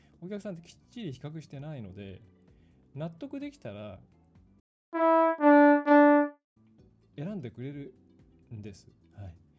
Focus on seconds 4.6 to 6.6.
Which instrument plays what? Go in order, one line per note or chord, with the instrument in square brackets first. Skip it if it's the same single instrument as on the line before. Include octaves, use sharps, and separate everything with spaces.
[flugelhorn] E4
D4
D4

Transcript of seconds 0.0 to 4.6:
お客さんってきっちり比較してないので納得できたら